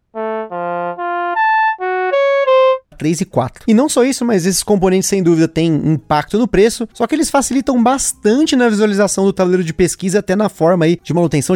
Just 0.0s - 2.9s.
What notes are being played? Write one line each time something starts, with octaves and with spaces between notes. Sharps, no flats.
A3
F3
F4
A5
F#4
C#5
C5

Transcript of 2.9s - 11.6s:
3 e 4. E não só isso, mas esses componentes sem dúvida têm impacto no preço, só que eles facilitam bastante na visualização do tabuleiro de pesquisa, até na forma aí de manutenção